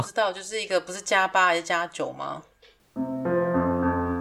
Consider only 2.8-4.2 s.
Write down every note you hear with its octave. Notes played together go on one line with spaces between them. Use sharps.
C3
F3
F2
F2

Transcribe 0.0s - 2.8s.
不知道，就是一个不是加八还是加九吗？